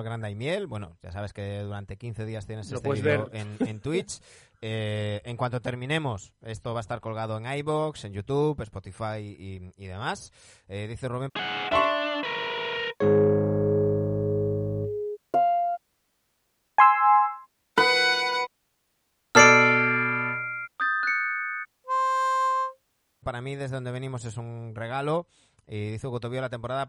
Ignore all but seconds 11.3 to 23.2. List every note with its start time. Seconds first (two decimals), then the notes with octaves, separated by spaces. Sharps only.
11.36 G#4 F#5
11.72 D4 E5 C6 C#6
12.23 A#4 B4
13.00 G#1 G#2 G#4 C#5
15.34 F5
16.78 G#5 C6 E6
17.78 B4 F#5
19.35 B2 A4 D5 F6 C7 D7
20.80 D#6 G6 A6
21.03 F#6 C#7
21.86 C5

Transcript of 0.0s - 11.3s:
Gran Daimiel. Bueno, ya sabes que durante 15 días tienes Lo este puedes vídeo ver. en, en Twitch. Eh, en cuanto terminemos, esto va a estar colgado en iBox, en YouTube, Spotify y, y demás. Eh, dice Rubén,